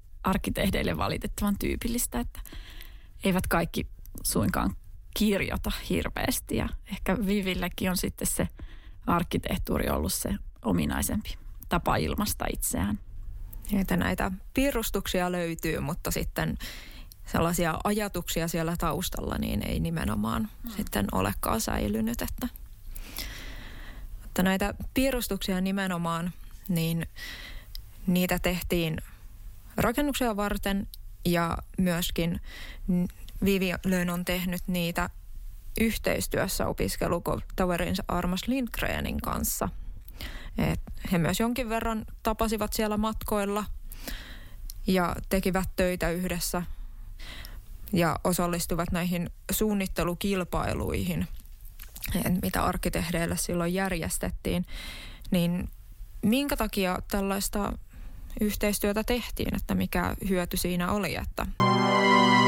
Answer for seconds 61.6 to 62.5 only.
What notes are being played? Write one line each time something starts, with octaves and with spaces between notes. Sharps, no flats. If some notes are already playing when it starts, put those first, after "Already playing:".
Already playing: B2 G3 C6
B5